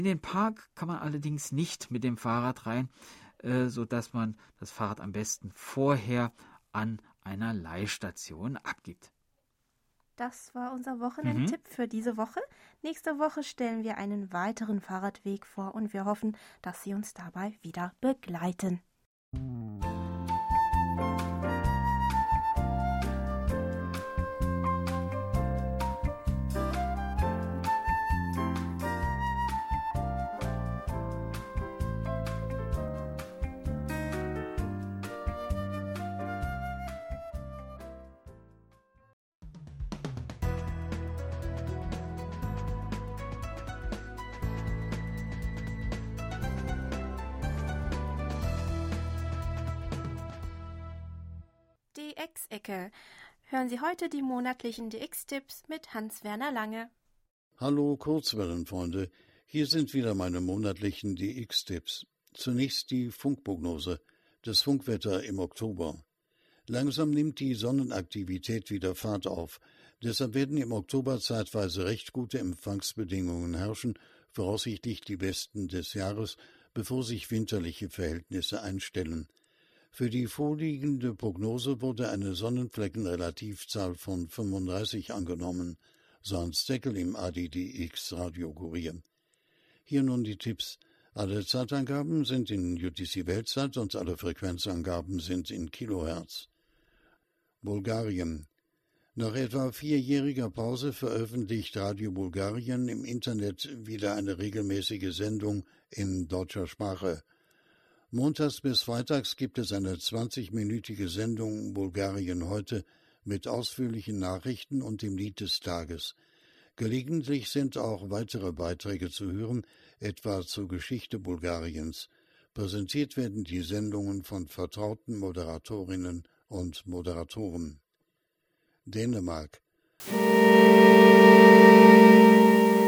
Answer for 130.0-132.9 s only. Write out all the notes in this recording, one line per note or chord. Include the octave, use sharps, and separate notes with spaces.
G3 A3 A#4